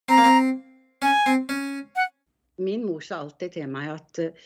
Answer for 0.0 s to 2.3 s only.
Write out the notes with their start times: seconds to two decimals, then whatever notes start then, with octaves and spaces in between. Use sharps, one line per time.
0.09 C4 A#5
0.18 A#3
0.24 C4
1.02 C#4 G#5
1.26 C4
1.49 C#4
1.96 F#5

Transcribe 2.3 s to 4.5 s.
Min mor sa alltid til meg at